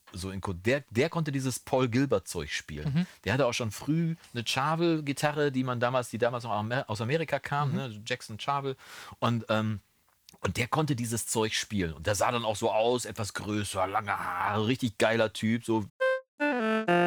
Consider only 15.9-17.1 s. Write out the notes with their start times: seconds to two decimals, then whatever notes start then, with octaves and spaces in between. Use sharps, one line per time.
16.01 C5
16.41 D4
16.52 B3
16.60 A3
16.88 F3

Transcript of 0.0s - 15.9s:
So in, der, der konnte dieses Paul Gilbert-Zeug spielen. Der hatte auch schon früh eine Charvel-Gitarre, die man damals, die damals noch aus Amerika kam, ne? Jackson Charvel. Und ähm, und der konnte dieses Zeug spielen. Und der sah dann auch so aus, etwas größer, lange Haare, richtig geiler Typ, so